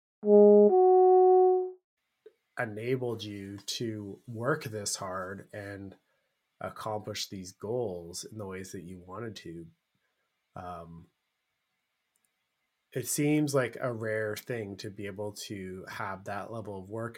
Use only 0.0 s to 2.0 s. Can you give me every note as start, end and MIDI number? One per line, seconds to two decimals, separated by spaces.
0.26 0.65 56
0.70 1.71 66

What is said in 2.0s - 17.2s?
enabled you to work this hard and accomplish these goals in the ways that you wanted to? Um, it seems like a rare thing to be able to have that level of work